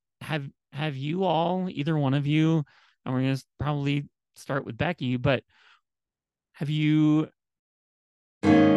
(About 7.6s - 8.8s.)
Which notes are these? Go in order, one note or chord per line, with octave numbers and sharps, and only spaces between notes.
G#2 D#3 A#3 C#4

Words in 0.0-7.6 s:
have have you all, either one of you, and we're gonna probably start with Becky, but have you